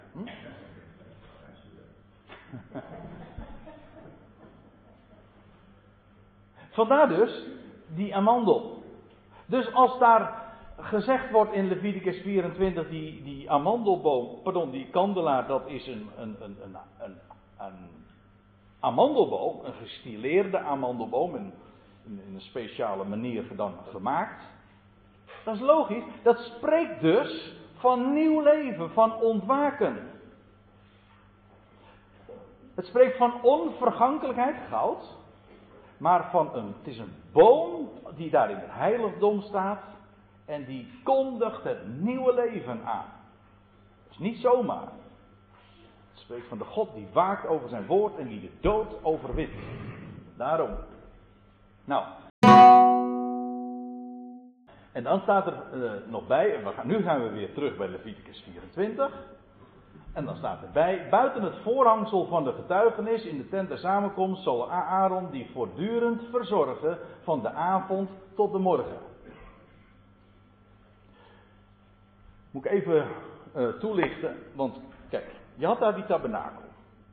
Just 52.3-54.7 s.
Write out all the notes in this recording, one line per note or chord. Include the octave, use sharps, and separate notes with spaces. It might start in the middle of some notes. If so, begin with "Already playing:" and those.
B3 F#4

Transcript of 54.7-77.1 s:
en dan staat er uh, nog bij, en nu gaan we weer terug bij Leviticus 24. En dan staat erbij, buiten het voorhangsel van de getuigenis in de tent der samenkomst zal Aaron die voortdurend verzorgen van de avond tot de morgen. Moet ik even uh, toelichten, want kijk, je had daar die tabernakel.